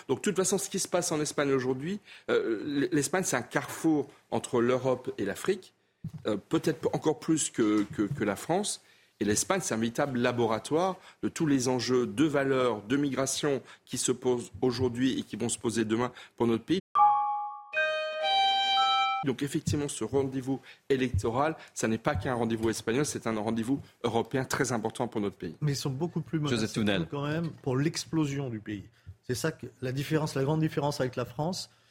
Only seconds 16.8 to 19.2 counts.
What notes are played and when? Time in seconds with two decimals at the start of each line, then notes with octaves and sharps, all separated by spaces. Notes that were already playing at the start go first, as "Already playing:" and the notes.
16.95 G#5 C#6 D6
17.73 D#5 G6 D#7
18.21 G5
18.77 E6